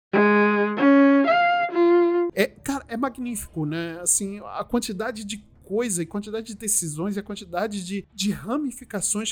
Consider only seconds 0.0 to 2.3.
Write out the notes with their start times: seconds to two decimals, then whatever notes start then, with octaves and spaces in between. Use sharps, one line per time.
0.13 G#3
0.77 C#4
1.27 F5
1.72 F4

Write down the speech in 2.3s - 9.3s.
É, cara, é magnífico, né? Assim, a quantidade de coisa e quantidade de decisões e a quantidade de, de ramificações